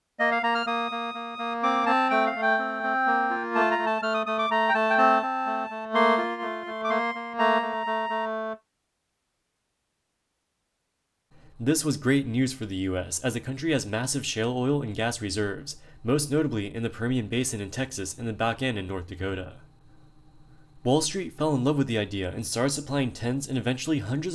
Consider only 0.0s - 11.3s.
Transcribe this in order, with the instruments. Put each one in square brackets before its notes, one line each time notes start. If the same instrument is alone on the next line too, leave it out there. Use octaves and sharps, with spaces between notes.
[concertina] A#3 D#5
F5
A#3 A#5
F6
A#3 D#6
A#3
A#3
A#3
C4 D6
C4 A5
A3 G5
F5
A3
G5
C4
C4
A#3
F4
A3 A5
A#5
A3
A5
A3 F6
D#6
A3 D#6
D6
A3 A#5
G5
A3 A5
G5
C4 A5
C4
A3
A3
A#3 C6
F4
A3
A3
D6
A#3 C6
A#3
A3 A#5
A3
A3
A3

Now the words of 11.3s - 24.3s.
This was great news for the US, as the country has massive shale oil and gas reserves, most notably in the Permian Basin in Texas and the Bakken in North Dakota. Wall Street fell in love with the idea and started supplying tens and eventually hundreds